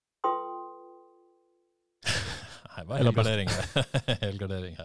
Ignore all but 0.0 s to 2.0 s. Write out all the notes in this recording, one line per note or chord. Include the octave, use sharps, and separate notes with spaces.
F4 A4 B4 G5 C6 D#6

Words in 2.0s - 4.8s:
Nei, hva er helgardering her?